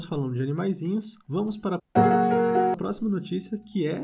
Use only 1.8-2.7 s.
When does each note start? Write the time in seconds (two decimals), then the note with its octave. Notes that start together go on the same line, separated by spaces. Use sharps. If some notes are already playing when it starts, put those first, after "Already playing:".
1.95 C#3 F#3 A#3 C#4 F#4
2.03 G#4
2.11 F#4
2.31 A#4
2.55 F#4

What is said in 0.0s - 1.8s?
falando de animaizinhos, vamos para a